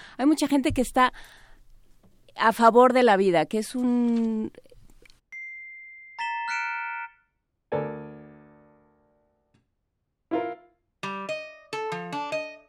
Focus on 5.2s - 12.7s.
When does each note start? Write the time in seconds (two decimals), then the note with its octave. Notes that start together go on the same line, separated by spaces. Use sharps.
5.32 C7
6.19 A#5 A6 B6 E7 G7
6.48 F6 F#6 B6 C#7 D7 E7
7.72 D2 A4 A#4 D5 G#5
10.31 E4 F4 A#4
11.03 G3
11.29 D#5
11.73 A4
11.92 F3
12.12 D4
12.32 D#5